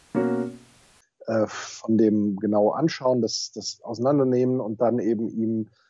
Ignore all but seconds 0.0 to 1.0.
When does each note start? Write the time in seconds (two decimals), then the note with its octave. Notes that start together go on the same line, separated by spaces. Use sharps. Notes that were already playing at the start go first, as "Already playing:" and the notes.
0.15 B2 A#3 C#4 F#4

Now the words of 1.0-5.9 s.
äh, von dem genau anschauen, das, das auseinandernehmen und dann eben ihm